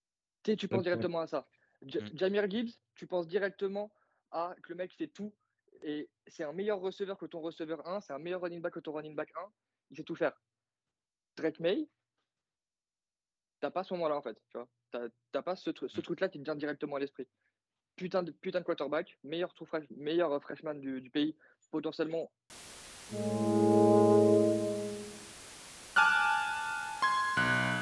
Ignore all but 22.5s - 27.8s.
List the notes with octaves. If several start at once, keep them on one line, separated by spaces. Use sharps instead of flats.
A2 G#3
G#5 A5 D6 F6 F#6
C6 G#6
B1 F#6